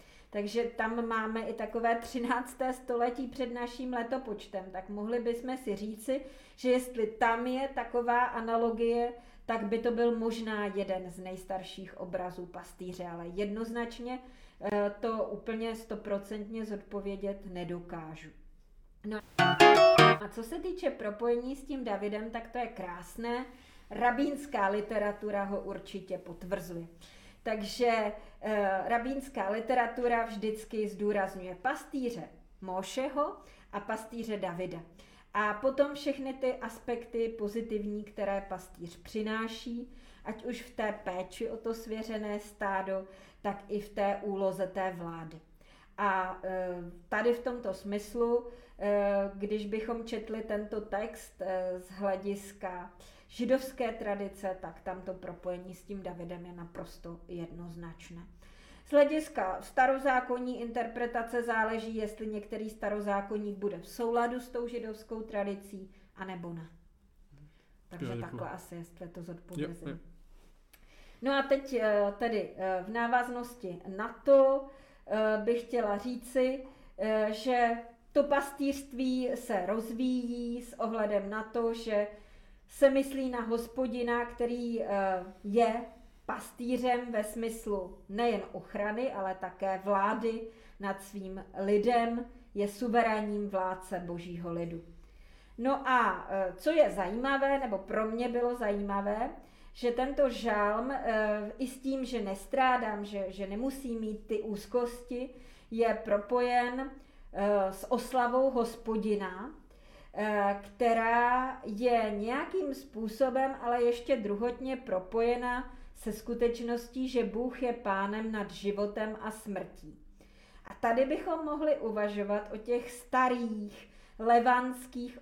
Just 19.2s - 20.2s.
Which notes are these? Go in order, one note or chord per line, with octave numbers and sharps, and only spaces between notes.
C#3 F3 F#5
G#3 C#4 F4 G#4
F#4 E5
D#3 G3 A#3 F#4 D#5